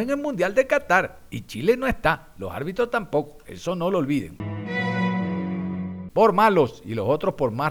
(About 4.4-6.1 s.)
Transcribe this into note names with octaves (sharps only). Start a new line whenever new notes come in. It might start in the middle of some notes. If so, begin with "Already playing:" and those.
Already playing: G#2 E3
A#2 F#3 B4
F#2 C#3 E3